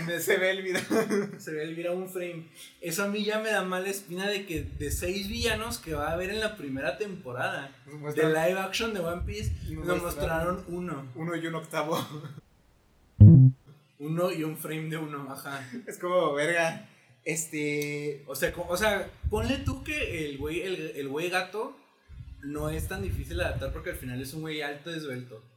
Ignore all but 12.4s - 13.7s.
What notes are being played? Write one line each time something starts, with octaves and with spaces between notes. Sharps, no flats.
G#2
E3
C3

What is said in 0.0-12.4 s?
me- se ve el video. se ve Elvira un frame. Eso a mí ya me da mala espina de que de seis villanos que va a haber en la primera temporada de live action de One Piece, Nos nos mostraron- mostraron uno. Uno y un octavo.